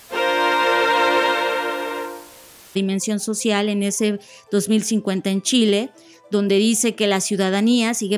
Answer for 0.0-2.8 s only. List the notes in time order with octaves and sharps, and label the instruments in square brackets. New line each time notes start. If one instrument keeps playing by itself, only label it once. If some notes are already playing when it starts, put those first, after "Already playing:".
[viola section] D4 F4 A#4 C5